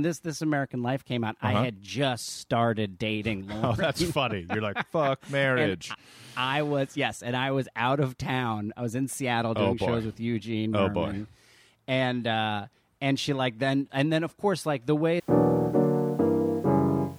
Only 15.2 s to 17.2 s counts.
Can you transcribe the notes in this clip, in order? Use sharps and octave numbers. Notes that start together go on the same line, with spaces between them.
E2 B2 F#3 A#3 D4
D3 F#3 A#3 D4
G2 E3 A#3
F#2 C#3 E3 G3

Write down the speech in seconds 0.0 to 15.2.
this this American Life came out, Uh-huh. I had just started dating Lauren. Oh, that's funny. You're like fuck marriage. I was yes, and I was out of town. I was in Seattle Oh, doing boy. shows with Eugene. Oh, boy. And uh, and she like then and then of course like the way